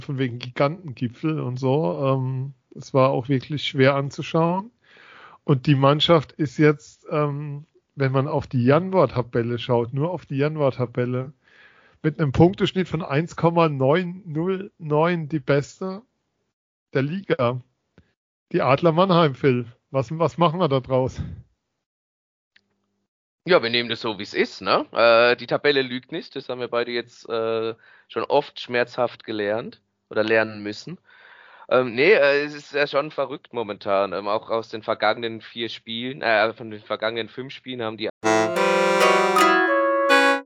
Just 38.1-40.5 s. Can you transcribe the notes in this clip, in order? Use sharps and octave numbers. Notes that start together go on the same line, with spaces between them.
A2 F3 E5
G3 B4 C5
F#4 B4 C#5 D#5
E4 F4 D#6
C#5
C#4 B4